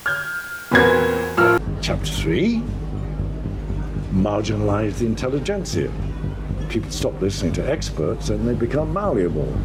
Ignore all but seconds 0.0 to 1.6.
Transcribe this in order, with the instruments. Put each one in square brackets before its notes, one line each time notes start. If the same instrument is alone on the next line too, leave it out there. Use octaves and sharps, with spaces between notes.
[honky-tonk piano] F6 G6 G#6
[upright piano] E2 G#6 [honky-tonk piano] A#2 C4 F#4 [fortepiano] A#4 B4
[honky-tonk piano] A1 A#4 [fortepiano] F3 E6 F6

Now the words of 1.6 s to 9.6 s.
Chapter three marginalize the intelligentsia. People stop listening to experts and they become malleable.